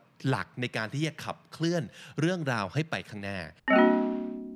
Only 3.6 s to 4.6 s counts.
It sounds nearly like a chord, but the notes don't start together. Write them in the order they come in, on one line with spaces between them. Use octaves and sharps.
C4 G3 A#3 F#4 D4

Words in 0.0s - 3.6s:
หลักในการที่จะขับเคลื่อนเรื่องราวให้ไปข้างหน้า